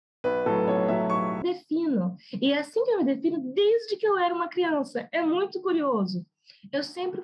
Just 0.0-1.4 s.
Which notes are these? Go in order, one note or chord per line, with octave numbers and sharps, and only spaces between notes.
B1 B4
A2 F#3 A4
B1 C#5
A2 F#3 E5
B1 C#6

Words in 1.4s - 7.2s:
defino. E é assim que eu me defino desde que eu era uma criança. É muito curioso. Eu sempre